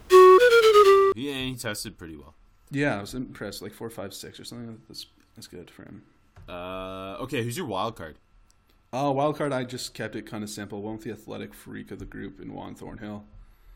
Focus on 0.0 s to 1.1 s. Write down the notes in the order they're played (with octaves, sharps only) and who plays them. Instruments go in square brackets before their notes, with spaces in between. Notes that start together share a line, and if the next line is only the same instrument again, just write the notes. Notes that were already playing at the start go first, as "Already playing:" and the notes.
[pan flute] F#4
B4
A#4
A4
G#4
G4